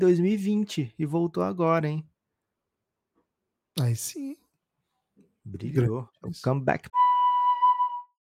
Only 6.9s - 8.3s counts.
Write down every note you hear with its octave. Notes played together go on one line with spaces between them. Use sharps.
B5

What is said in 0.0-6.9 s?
2020 e voltou agora, hein? Aí sim. Brilhou. É o Comeback